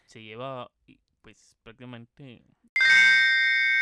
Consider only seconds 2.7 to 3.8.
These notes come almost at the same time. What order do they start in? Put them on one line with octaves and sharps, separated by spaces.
C7 G6 A#6 C#7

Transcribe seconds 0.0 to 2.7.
Se lleva pues prácticamente